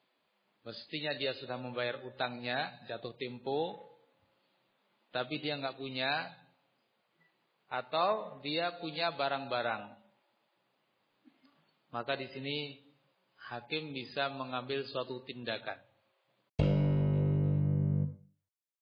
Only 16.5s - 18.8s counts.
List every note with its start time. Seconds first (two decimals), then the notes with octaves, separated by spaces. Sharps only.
16.59 G1 G2